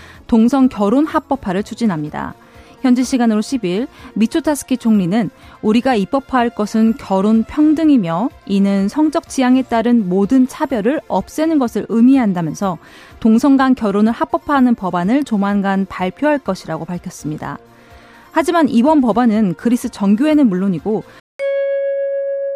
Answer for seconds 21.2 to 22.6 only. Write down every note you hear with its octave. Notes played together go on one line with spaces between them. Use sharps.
C#5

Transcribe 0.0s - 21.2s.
동성 결혼 합법화를 추진합니다. 현지 시간으로 10일 미초타스키 총리는 우리가 입법화할 것은 결혼 평등이며 이는 성적 지향에 따른 모든 차별을 없애는 것을 의미한다면서 동성 간 결혼을 합법화하는 법안을 조만간 발표할 것이라고 밝혔습니다. 하지만 이번 법안은 그리스 정교회는 물론이고